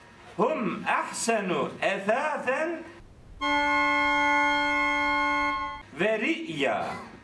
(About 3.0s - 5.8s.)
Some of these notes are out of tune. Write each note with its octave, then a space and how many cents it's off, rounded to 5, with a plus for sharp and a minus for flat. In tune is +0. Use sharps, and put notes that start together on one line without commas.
D4 -20 C6 +45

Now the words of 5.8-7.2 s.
ve ri'ya.